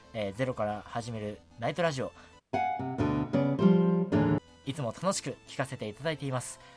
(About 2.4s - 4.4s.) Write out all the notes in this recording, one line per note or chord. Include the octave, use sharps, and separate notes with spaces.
F5 F#5 G#5
C3
D2 B2 D3
C#3 B3 D5
F3 G3 C5
D#2 A2 D3 E3 G#3 D4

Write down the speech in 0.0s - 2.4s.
えー、ゼロから始めるナイトラジオ、